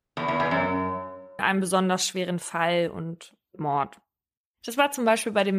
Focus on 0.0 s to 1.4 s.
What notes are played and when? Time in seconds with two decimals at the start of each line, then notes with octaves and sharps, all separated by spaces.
0.17 E2
0.28 E2
0.40 E2
0.51 F#2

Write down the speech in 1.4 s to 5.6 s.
einem besonders schweren Fall und Mord. Das war zum Beispiel bei dem